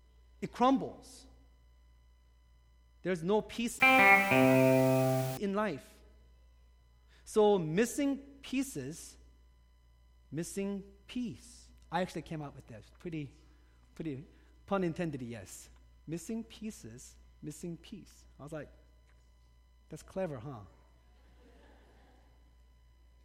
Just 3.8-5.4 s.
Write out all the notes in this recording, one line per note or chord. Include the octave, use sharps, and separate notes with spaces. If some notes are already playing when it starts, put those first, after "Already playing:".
C4
G3
C3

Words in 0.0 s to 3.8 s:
It crumbles. There's no peace